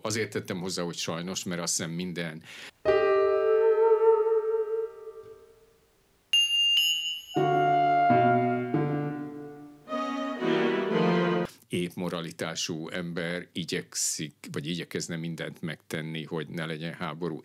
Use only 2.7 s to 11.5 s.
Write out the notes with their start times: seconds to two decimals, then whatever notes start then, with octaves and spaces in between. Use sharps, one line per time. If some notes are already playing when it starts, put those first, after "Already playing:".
2.85 G4 A4 D#5
6.33 F7
6.77 F#7
7.36 D3 F#4 F5
8.10 B2
8.74 D3
9.89 B3 C#4 D#5
10.40 E3 G3 A#3 B3 E4 F#4
10.88 D#3 F3 A3 B4